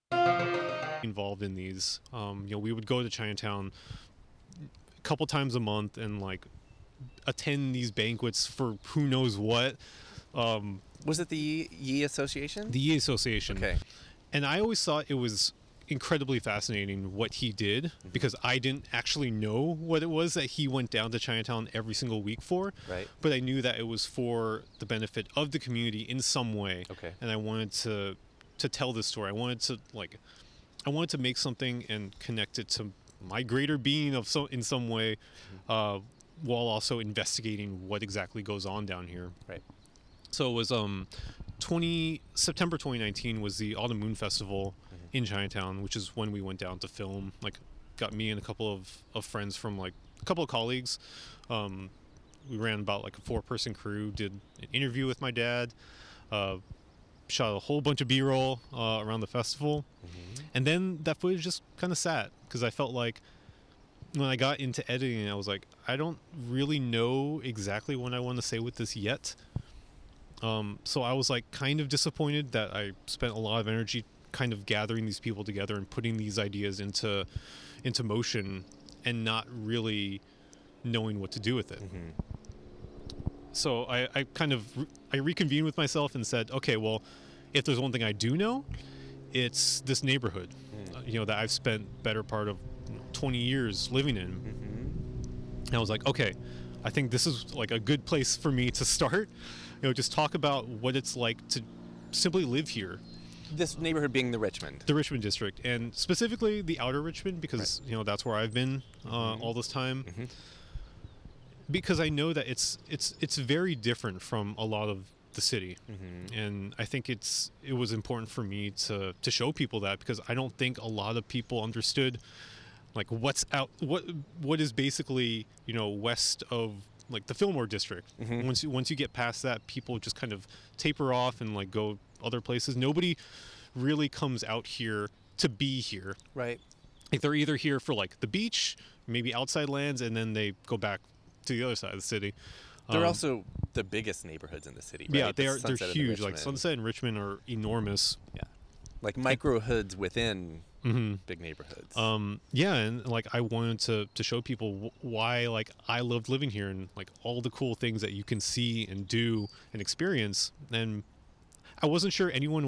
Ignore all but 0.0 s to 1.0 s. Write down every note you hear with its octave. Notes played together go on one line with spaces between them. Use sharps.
F4
F3
F3
D#4
D#4
D#3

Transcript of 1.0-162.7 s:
involved in these. Um, you know, we would go to Chinatown a couple times a month and like attend these banquets for who knows what. Um, Was it the Yi Yi Association? the Yi Association. okay. And I always thought it was incredibly fascinating what he did Mm-hmm. because I didn't actually know what it was that he went down to Chinatown every single week for. Right. But I knew that it was for the benefit of the community in some way. Okay. And I wanted to to tell this story. I wanted to like I wanted to make something and connect it to my greater being of so in some way Mm-hmm. uh, while also investigating what exactly goes on down here. Right. So it was um 20 September 2019 was the Autumn Moon Festival in Chinatown, which is when we went down to film. Like got me and a couple of, of friends from like a couple of colleagues. Um, we ran about like a four person crew, did an interview with my dad, uh, shot a whole bunch of B roll uh, around the festival. And then that footage just kind of sat because I felt like when I got into editing, I was like, I don't really know exactly what I want to say with this yet. Um, so I was like kind of disappointed that I spent a lot of energy kind of gathering these people together and putting these ideas into into motion and not really knowing what to do with it. So I, I kind of re- I reconvened with myself and said, okay, well, if there's one thing I do know, it's this neighborhood, uh, you know, that I've spent better part of you know, 20 years living in. And I was like, okay, I think this is like a good place for me to start. You know, just talk about what it's like to simply live here, This neighborhood being the Richmond. the Richmond district, and specifically the outer Richmond, because you know that's where I've been uh, mm-hmm. all this time. Mm-hmm. Because I know that it's it's it's very different from a lot of the city, mm-hmm. and I think it's it was important for me to to show people that because I don't think a lot of people understood like what's out what what is basically you know west of like the Fillmore district. Once you once you get past that, people just kind of taper off and like go other places. Nobody really comes out here to be here. Right. Like they're either here for like the beach, maybe outside lands, and then they go back to the other side of the city. They're Um, also the biggest neighborhoods in the city. yeah, right? they The are they're Sunset and the huge. Like Sunset and Richmond are enormous. Yeah. Like micro hoods within hmm big neighborhoods. um yeah and like i wanted to to show people wh- why like i loved living here and like all the cool things that you can see and do and experience and i wasn't sure anyone